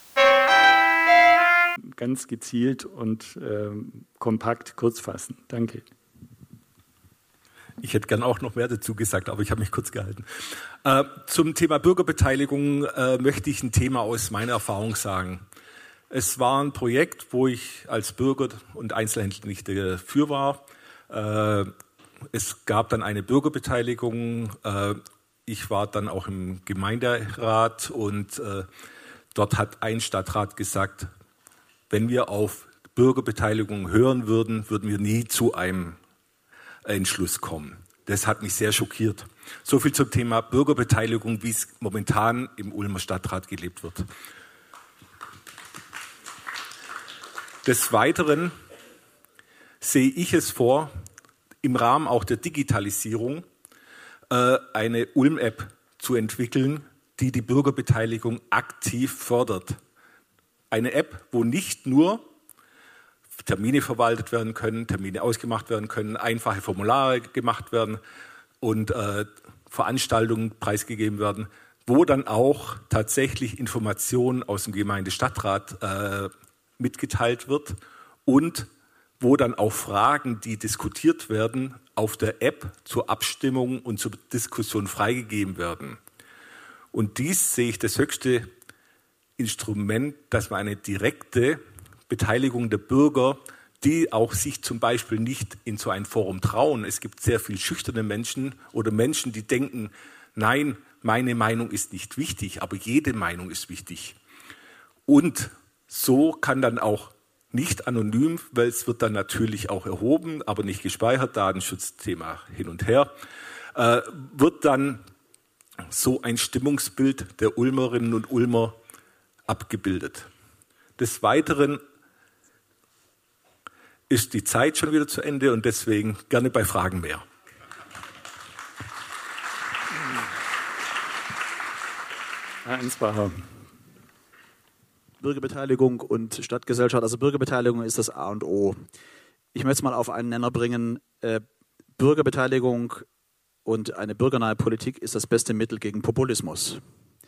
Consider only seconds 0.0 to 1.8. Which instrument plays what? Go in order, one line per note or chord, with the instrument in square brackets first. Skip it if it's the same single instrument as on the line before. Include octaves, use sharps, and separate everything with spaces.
[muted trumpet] C4 [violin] C#5
[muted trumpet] E4 [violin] G5
[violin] F5
[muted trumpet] F4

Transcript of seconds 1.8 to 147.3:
ganz gezielt und äh, kompakt kurz fassen. Danke. Ich hätte gern auch noch mehr dazu gesagt, aber ich habe mich kurz gehalten. Äh, zum Thema Bürgerbeteiligung äh, möchte ich ein Thema aus meiner Erfahrung sagen. Es war ein Projekt, wo ich als Bürger und Einzelhändler nicht dafür war. Äh, es gab dann eine Bürgerbeteiligung. Äh, ich war dann auch im Gemeinderat und äh, Dort hat ein Stadtrat gesagt, wenn wir auf Bürgerbeteiligung hören würden, würden wir nie zu einem Entschluss kommen. Das hat mich sehr schockiert. So viel zum Thema Bürgerbeteiligung, wie es momentan im Ulmer Stadtrat gelebt wird. Des Weiteren sehe ich es vor, im Rahmen auch der Digitalisierung äh, eine Ulm-App zu entwickeln, die die Bürgerbeteiligung aktiv fördert. Eine App, wo nicht nur Termine verwaltet werden können, Termine ausgemacht werden können, einfache Formulare gemacht werden und äh, Veranstaltungen preisgegeben werden, wo dann auch tatsächlich Informationen aus dem Gemeindestadtrat äh, mitgeteilt wird und wo dann auch Fragen, die diskutiert werden, auf der App zur Abstimmung und zur Diskussion freigegeben werden. Und dies sehe ich das höchste Instrument, dass man eine direkte Beteiligung der Bürger, die auch sich zum Beispiel nicht in so ein Forum trauen. Es gibt sehr viel schüchterne Menschen oder Menschen, die denken, nein, meine Meinung ist nicht wichtig, aber jede Meinung ist wichtig. Und so kann dann auch nicht anonym, weil es wird dann natürlich auch erhoben, aber nicht gespeichert, Datenschutzthema hin und her, äh, wird dann so ein Stimmungsbild der Ulmerinnen und Ulmer abgebildet. Des Weiteren ist die Zeit schon wieder zu Ende und deswegen gerne bei Fragen mehr. Herr Ansbacher. Bürgerbeteiligung und Stadtgesellschaft. Also Bürgerbeteiligung ist das A und O. Ich möchte es mal auf einen Nenner bringen. Äh, Bürgerbeteiligung und eine bürgernahe Politik ist das beste Mittel gegen Populismus.